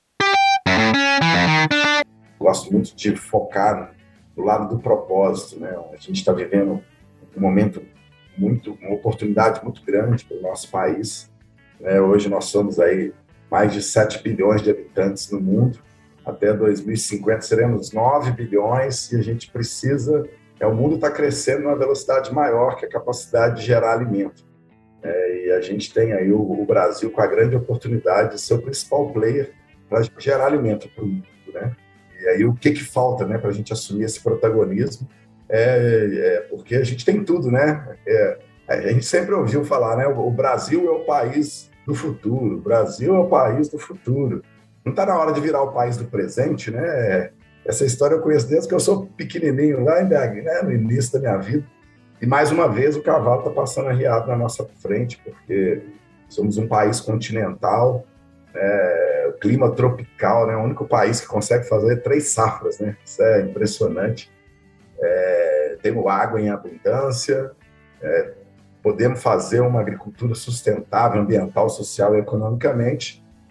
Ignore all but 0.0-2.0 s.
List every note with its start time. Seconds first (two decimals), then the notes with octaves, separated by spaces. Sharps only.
0.21 G4
0.34 G5
0.67 F#2
0.78 A2
0.94 C#4
1.21 E3
1.33 F2
1.47 D#3
1.71 D4
1.85 D4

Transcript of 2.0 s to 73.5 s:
gosto muito de focar no lado do propósito, né? A gente está vivendo um momento muito, uma oportunidade muito grande para o nosso país. Né? Hoje nós somos aí mais de 7 bilhões de habitantes no mundo. Até 2050 seremos 9 bilhões e a gente precisa. É, o mundo está crescendo numa velocidade maior que a capacidade de gerar alimento. É, e a gente tem aí o, o, Brasil com a grande oportunidade de ser o principal player para gerar alimento para o mundo. Né? E aí o que, que falta né, para a gente assumir esse protagonismo? É, é, porque a gente tem tudo, né? É, a gente sempre ouviu falar, né? O Brasil é o país do futuro, o Brasil é o país do futuro. Não está na hora de virar o país do presente, né? Essa história eu conheço desde que eu sou pequenininho, lá em BH, né? no início da minha vida. E mais uma vez o cavalo está passando arriado na nossa frente, porque somos um país continental, é, clima tropical, né? O único país que consegue fazer três safras, né? Isso é impressionante. É, temos água em abundância, é, podemos fazer uma agricultura sustentável, ambiental, social e economicamente.